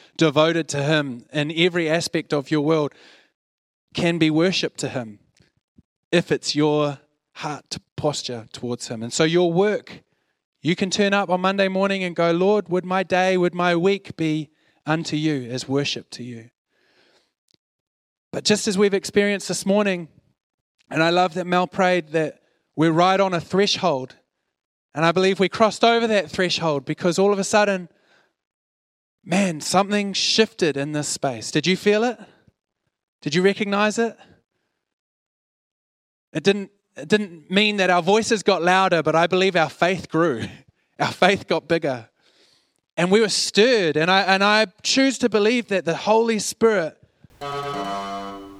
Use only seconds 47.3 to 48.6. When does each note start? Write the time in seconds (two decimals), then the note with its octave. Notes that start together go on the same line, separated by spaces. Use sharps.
47.41 C#3
47.52 C#3
47.63 C#3
47.74 G2
47.84 G2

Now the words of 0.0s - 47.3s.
devoted to Him in every aspect of your world can be worship to Him if it's your heart posture towards Him. And so your work, you can turn up on Monday morning and go, Lord, would my day, would my week be unto you as worship to you? But just as we've experienced this morning, and I love that Mel prayed that we're right on a threshold. And I believe we crossed over that threshold because all of a sudden, man, something shifted in this space. Did you feel it? Did you recognize it? It didn't, it didn't mean that our voices got louder, but I believe our faith grew. Our faith got bigger. And we were stirred. And I, and I choose to believe that the Holy Spirit,